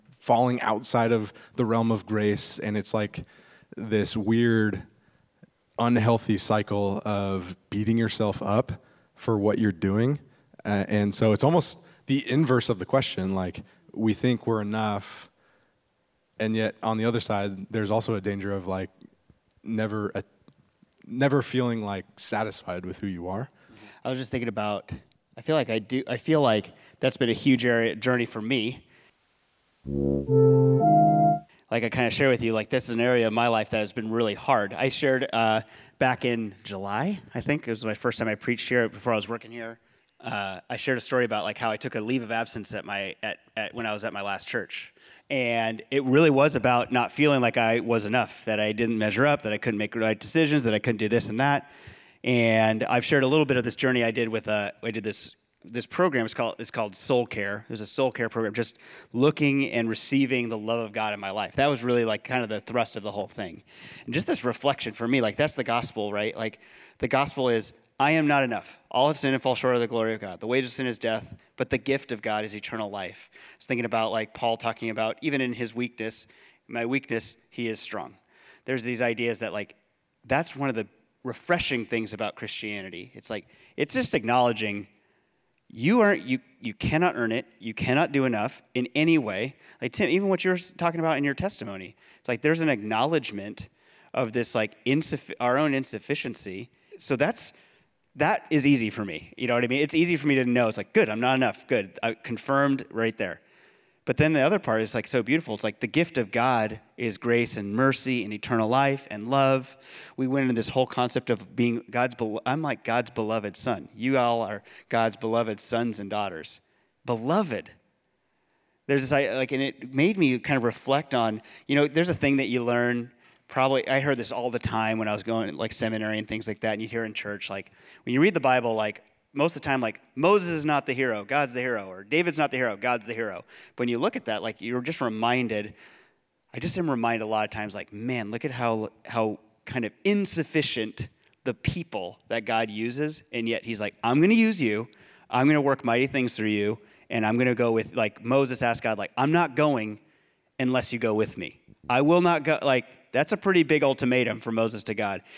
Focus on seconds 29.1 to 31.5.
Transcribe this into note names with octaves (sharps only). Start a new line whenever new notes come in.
C#2
C3 A4
C#2 D#3 G#3 D#4 F5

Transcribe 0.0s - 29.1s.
falling outside of the realm of grace. And it's like this weird, unhealthy cycle of beating yourself up for what you're doing. Uh, and so it's almost the inverse of the question. Like, we think we're enough. And yet, on the other side, there's also a danger of like never never feeling like satisfied with who you are. I was just thinking about. I feel like I do. I feel like that's been a huge area journey for me.